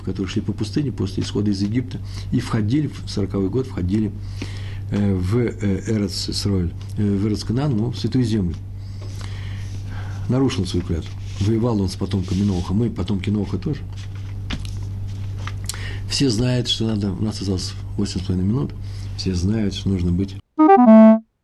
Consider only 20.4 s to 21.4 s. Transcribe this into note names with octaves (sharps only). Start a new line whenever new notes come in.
D#4
G4
B3
A3